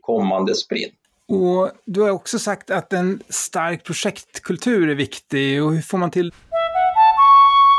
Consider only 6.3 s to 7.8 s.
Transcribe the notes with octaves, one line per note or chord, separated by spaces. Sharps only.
E5
F#5
A5
C#6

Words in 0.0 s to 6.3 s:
kommande sprint. Och du har också sagt att en stark projektkultur är viktig. Och hur får man till